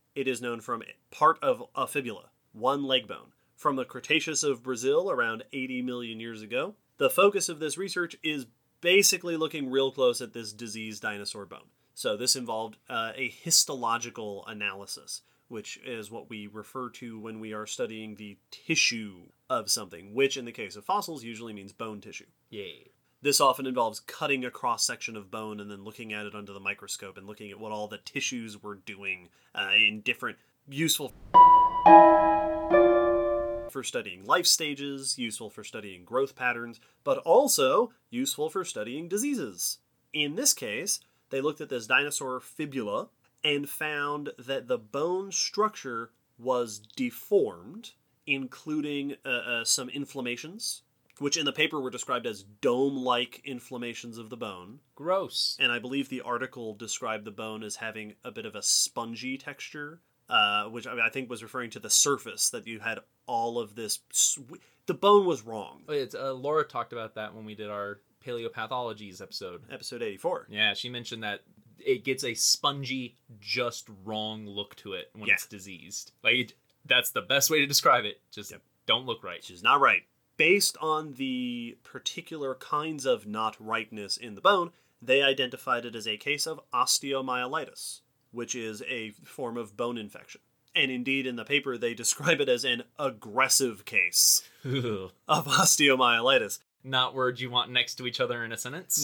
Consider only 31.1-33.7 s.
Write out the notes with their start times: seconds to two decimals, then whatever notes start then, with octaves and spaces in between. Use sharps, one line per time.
31.34 B5
31.86 E4 D#5 G#5
32.70 F4 D5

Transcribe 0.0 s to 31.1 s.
It is known from part of a fibula, one leg bone. From the Cretaceous of Brazil around 80 million years ago. The focus of this research is basically looking real close at this diseased dinosaur bone. So this involved uh, a histological analysis, which is what we refer to when we are studying the tissue of something, which in the case of fossils usually means bone tissue. Yeah. This often involves cutting a cross section of bone and then looking at it under the microscope and looking at what all the tissues were doing uh, in different, useful